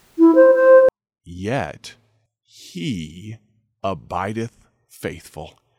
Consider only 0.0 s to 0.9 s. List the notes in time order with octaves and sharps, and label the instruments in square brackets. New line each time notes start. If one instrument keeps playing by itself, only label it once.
[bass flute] E4
C5
C5